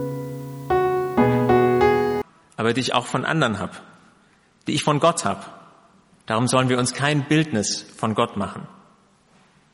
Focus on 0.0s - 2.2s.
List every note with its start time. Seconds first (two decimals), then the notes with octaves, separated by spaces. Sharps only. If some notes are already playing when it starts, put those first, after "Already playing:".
Already playing: C#3 B3 B4
0.70 F#4
1.17 B2 B3 G#4
1.49 F#4
1.81 G#4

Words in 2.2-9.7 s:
aber die ich auch von anderen habe, die ich von Gott habe. Darum sollen wir uns kein Bildnis von Gott machen.